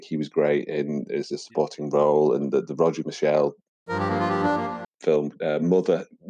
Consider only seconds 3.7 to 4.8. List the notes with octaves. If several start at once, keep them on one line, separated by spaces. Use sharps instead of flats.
G2 F3 A#4
G4
A#3
F4
G4
D4
A#3